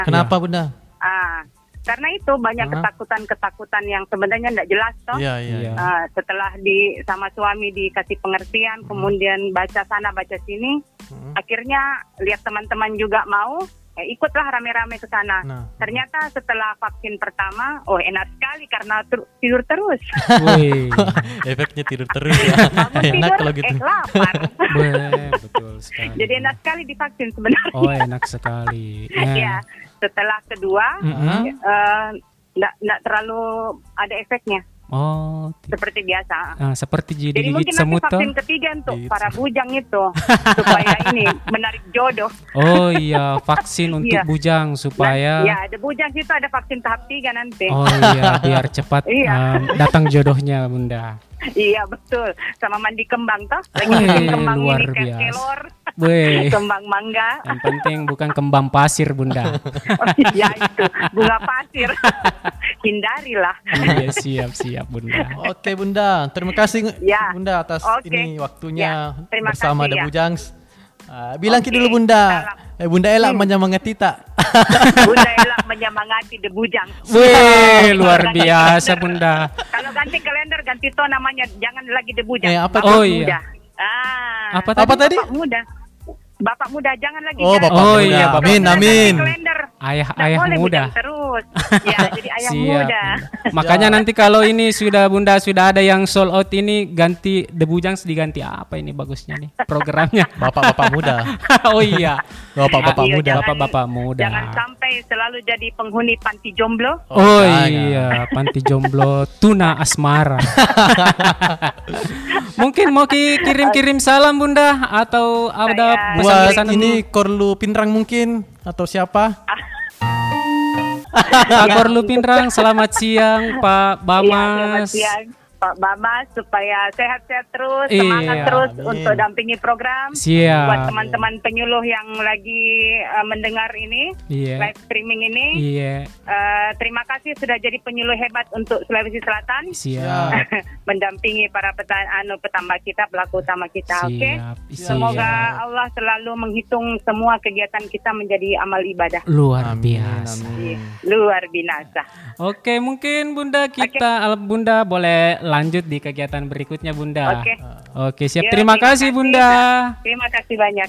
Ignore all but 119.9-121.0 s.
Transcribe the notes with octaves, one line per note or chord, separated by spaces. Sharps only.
E2 A#2 A#5
D4
C3 D#5